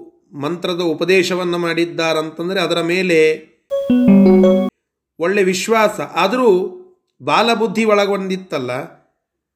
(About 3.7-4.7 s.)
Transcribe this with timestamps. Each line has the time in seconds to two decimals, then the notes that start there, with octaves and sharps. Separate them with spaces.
3.71 C#5
3.90 B3
4.08 G3
4.26 F#4
4.43 C#5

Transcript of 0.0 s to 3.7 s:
ಮಂತ್ರದ ಉಪದೇಶವನ್ನು ಮಾಡಿದ್ದಾರಂತಂದರೆ ಅದರ ಮೇಲೆ